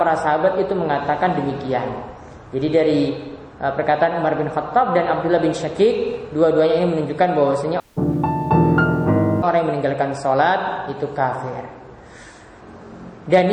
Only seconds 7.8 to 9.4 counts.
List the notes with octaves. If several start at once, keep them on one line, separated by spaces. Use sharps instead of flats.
F1 E2 D3 F3
A5
E1 E2 D3 F3 A5
F6
G#1 G#2 E3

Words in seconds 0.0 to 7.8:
para sahabat itu mengatakan demikian. Jadi dari perkataan Umar bin Khattab dan Abdullah bin Syakik, dua-duanya ini menunjukkan bahwasanya